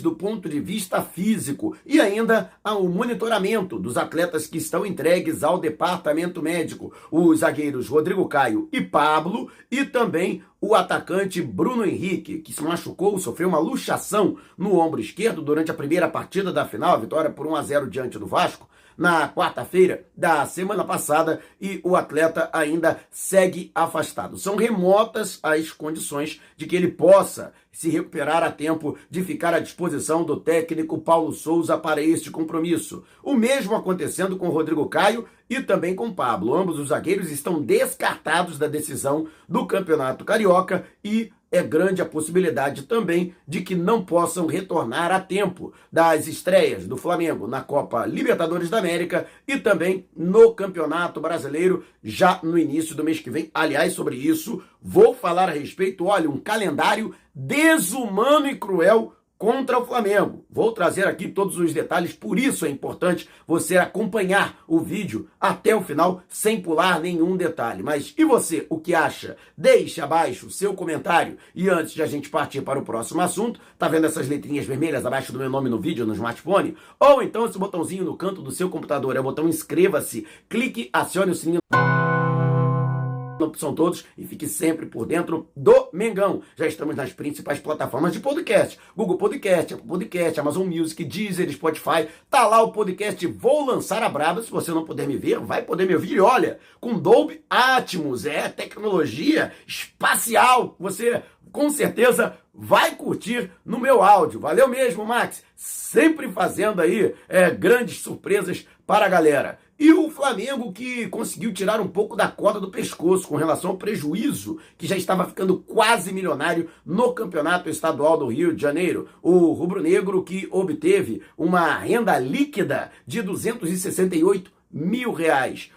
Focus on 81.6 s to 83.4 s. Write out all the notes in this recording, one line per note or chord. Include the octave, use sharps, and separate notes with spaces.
C3 E3 B4 F#5 C6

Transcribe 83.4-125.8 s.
na opção todos e fique sempre por dentro do Mengão. Já estamos nas principais plataformas de podcast: Google Podcast, Apple Podcast, Amazon Music, Deezer, Spotify. Tá lá o podcast Vou Lançar a Braba. Se você não puder me ver, vai poder me ouvir. E olha, com Dolby Atmos, é tecnologia espacial. Você com certeza vai curtir no meu áudio. Valeu mesmo, Max. Sempre fazendo aí é, grandes surpresas para a galera. E o Flamengo que conseguiu tirar um pouco da corda do pescoço com relação ao prejuízo que já estava ficando quase milionário no Campeonato Estadual do Rio de Janeiro. O rubro-negro que obteve uma renda líquida de 268 mil reais.